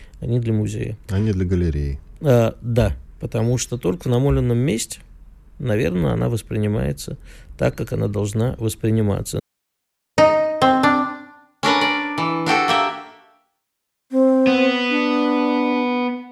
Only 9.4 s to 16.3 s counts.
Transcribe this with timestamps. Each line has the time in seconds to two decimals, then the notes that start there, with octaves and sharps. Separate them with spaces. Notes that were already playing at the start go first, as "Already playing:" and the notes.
10.18 D#4
10.62 C4
10.83 D4
11.63 C#4 D4 A#4 B4
11.81 D5
12.18 E3
12.46 D4 F#4 G4 A4
12.68 A#3 G4 E5
14.11 C4
14.47 B3
14.90 D4